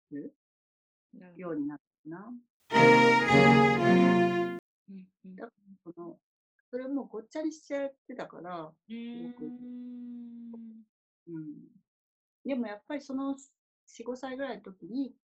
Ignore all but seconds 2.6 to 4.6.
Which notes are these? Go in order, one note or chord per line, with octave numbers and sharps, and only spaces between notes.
C3 D#3 A#3 A#4
D#2 C#3 F#3 A#3 G#4
C3 F#3 A#3 F4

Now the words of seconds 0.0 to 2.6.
るようになったな。